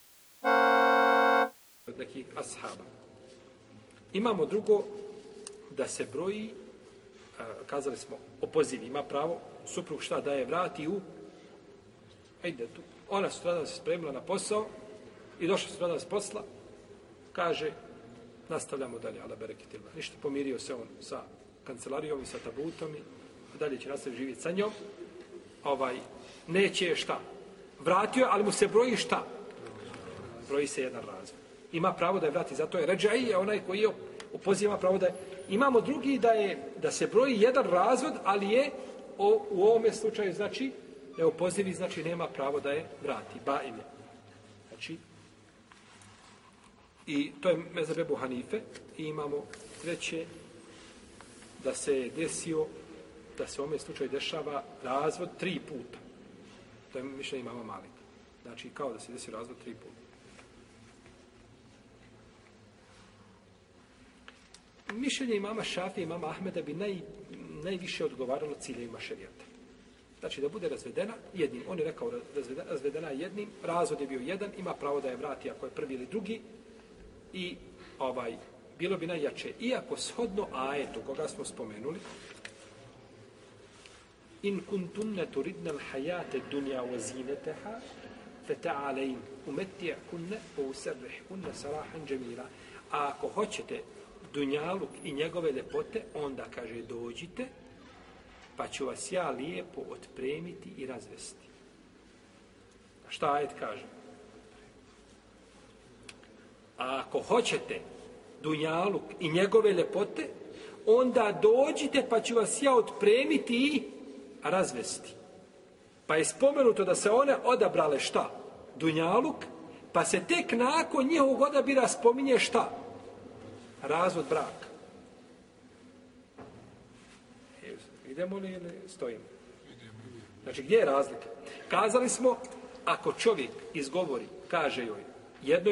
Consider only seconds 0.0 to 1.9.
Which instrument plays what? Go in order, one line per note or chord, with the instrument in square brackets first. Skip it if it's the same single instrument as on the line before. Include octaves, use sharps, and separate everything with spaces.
[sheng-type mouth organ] A#3 C#4 C5 F#5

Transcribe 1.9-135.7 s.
od nekih ashaba. Imamo drugo da se broji kazali smo opoziv ima pravo suprug šta daje vrati u ajde tu ona sutradan se spremila na posao i došla sutradan s posla kaže nastavljamo dalje ala bereketilma ništa pomirio se on sa kancelarijom i sa tabutom i dalje će nastaviti živjeti sa njom ovaj neće šta vratio, je, ali mu se broji šta? Broji se jedan razvod. Ima pravo da je vrati, zato je ređaj je onaj koji je u pravo da je. Imamo drugi da je da se broji jedan razvod, ali je o, u ovome slučaju znači da pozivi znači nema pravo da je vrati. Ba im. Znači, i to je mezabebu Hanife i imamo treće da se desio da se u ovome slučaju dešava razvod tri puta. To je mišljenje imama Malika. Znači, kao da se desi razvod tri puta. Mišljenje imama Šafi i imama Ahmeda bi naj, najviše odgovaralo ciljevima šarijata. Znači, da bude razvedena jednim. On je rekao razvedena, razvedena jednim, razvod je bio jedan, ima pravo da je vrati ako je prvi ili drugi. I ovaj, bilo bi najjače. Iako shodno ajetu koga smo spomenuli, in kuntunne turidne l'hajate dunja wa zineteha, fe ta'alein umetija kunne po usrrih kunne sarahan džemira. A ako hoćete dunjaluk i njegove lepote, onda kaže dođite, pa ću vas ja lijepo otpremiti i razvesti. Šta ajet kaže? A ako hoćete dunjaluk i njegove lepote, onda dođite pa ću vas ja otpremiti i razvesti. Pa je spomenuto da se one odabrale šta? Dunjaluk, pa se tek nakon njihovog odabira spominje šta? Razvod braka. E, idemo li ili stojimo? Znači, gdje je razlika? Kazali smo, ako čovjek izgovori, kaže joj, jedno